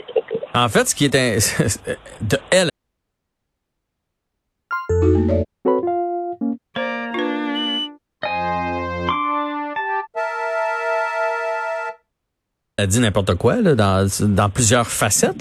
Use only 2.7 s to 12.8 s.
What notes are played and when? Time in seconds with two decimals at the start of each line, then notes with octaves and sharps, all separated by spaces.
4.71 C6 F6
4.89 F2 A4
5.02 D#4 E4 F#4
5.15 A3 A#3
5.29 C#5 D5 E5
5.65 C4 F#4 A4 B4 C#5 B5
5.83 F4 F5
6.41 A#3 C#4
6.76 A#3 C5 D5 A#5
7.14 D4 F4 B4
7.55 F#7
8.23 F2 C5 D#5 G#5
9.09 D4 C6 D6
9.76 G4 A5
10.16 A#4 E5 A5